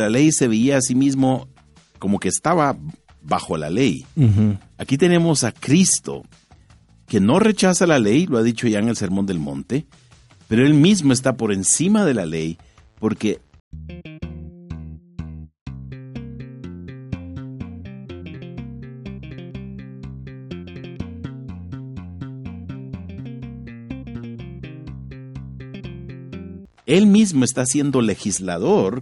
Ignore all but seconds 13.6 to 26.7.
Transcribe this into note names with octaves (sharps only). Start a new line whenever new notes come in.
D#2
F3
D#3
D#2 F3
D#2
D#2
C2
C3
C2 A#3
C3
F2
C3
F2 C4
C3
F2 A#3
C3 G3
F2 F3
D#3
C3
F3
C2 A#3
C3
C2 G3
D#3
C3
F3
C2 G3
C3
C2
C3
F2 F3
F3
C3
F3
F2 A#3
C3
F2
C3
F2
C3
F2 A#3
C3 G3
F2 G3
G3
C3
A#3
C2 A#3
A#2
C2 C4
A#3
A#2
A#3
C2 F3
C3 D#3
C2
C3
C2
C3
G3
C2 F3
C3
F2 G3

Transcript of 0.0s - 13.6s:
la ley se veía a sí mismo como que estaba bajo la ley. Aquí tenemos a Cristo, que no rechaza la ley, lo ha dicho ya en el Sermón del Monte, pero él mismo está por encima de la ley porque